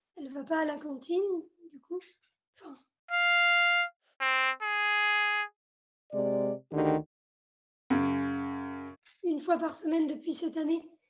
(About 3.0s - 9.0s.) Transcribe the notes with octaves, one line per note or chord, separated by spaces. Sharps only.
F5
C4
G#4
C3 G#3 D5
D2 D3 D#3 G4
F#2 C#3